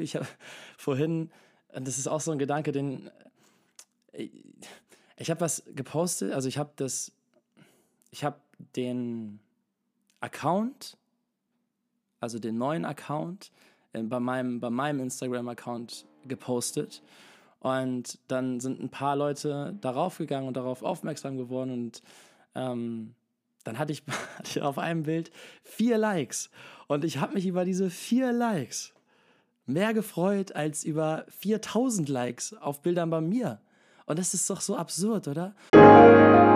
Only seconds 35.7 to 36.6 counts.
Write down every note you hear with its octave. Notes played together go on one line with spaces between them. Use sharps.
G#2 D#3 A#3 C#4 D#4 G#4
F4 A#4
D#4
F4